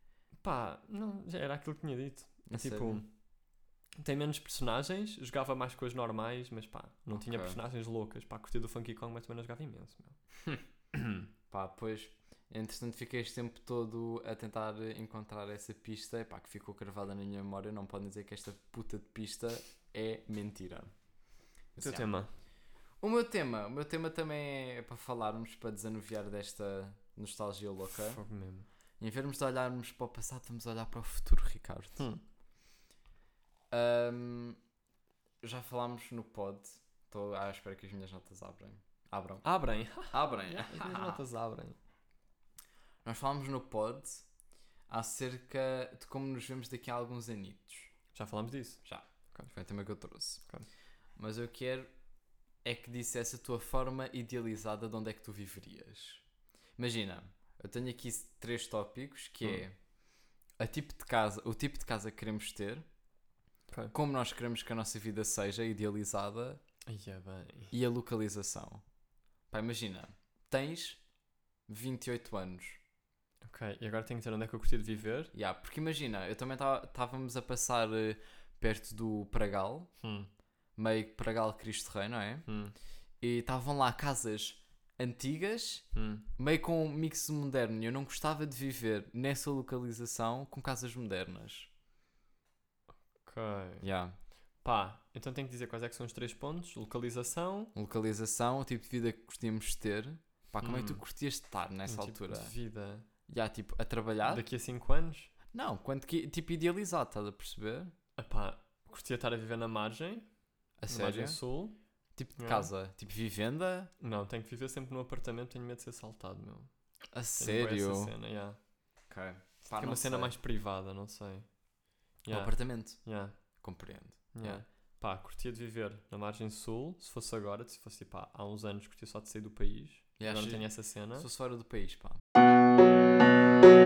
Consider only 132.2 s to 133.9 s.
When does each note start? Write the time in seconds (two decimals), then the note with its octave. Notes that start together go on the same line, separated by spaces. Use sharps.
132.35 B2 F#5
132.78 F#3
133.20 B2
133.63 F#3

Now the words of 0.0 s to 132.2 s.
Pá, não, já era aquilo que tinha dito. A tipo, sério? tem menos personagens, jogava mais com as normais, mas pá, não tinha Ok. personagens loucas. Pá, curti do Funky Kong, mas também não jogava imenso, meu. Pá, pois. Entretanto, fiquei este tempo todo a tentar encontrar essa pista. Epá, que ficou cravada na minha memória. Não podem dizer que esta puta de pista é mentira. O teu Já. tema? O meu tema, o meu tema também é para falarmos, para desanuviar desta nostalgia louca. Fogo mesmo. Em vez de olharmos para o passado, vamos olhar para o futuro, Ricardo. Hum. Ahm, já falámos no pod. Estou à espera que as minhas notas abrem. Abram. Abrem. Abrem. As minhas notas abrem. Nós falámos no pod acerca de como nos vemos daqui a alguns anitos. Já falámos disso. Já. Foi o tema que eu trouxe. Ok. Mas eu quero é que dissesse a tua forma idealizada de onde é que tu viverias. Imagina, eu tenho aqui três tópicos que é a tipo de casa, o tipo de casa que queremos ter, Ok. como nós queremos que a nossa vida seja idealizada Ai, é e a localização. Pá, imagina, tens 28 anos. Ok, e agora tenho que dizer onde é que eu curti de viver. Yeah, porque imagina, eu também estávamos a passar eh, perto do Pragal, Hum. meio Pragal Cristo Rei, não é? Hum. E estavam lá casas antigas, Hum. meio com um mix moderno. E eu não gostava de viver nessa localização com casas modernas. Ok. Yeah. Pá, então tenho que dizer quais é que são os três pontos. Localização. Localização, o tipo de vida que de ter. Pá, como é que tu Hum. curtias de estar nessa um tipo altura? de vida. Já, tipo, a trabalhar? Daqui a 5 anos. Não, quanto que, tipo, idealizado, estás a perceber? Epá, Curtia estar a viver na margem, A na sério? margem sul. Tipo de Yeah. casa? Tipo vivenda? Não, tenho que viver sempre num apartamento, tenho medo de ser assaltado, meu. A Tenho sério? Essa cena, yeah. Ok. Que é uma cena mais privada, não sei. Yeah, apartamento. yeah, Compreendo. yeah. Pá, curtia de viver na margem sul, se fosse agora, se fosse tipo, há- uns anos, curtia só de sair do país. E agora não tenho essa cena. Se fosse fora do país, pá.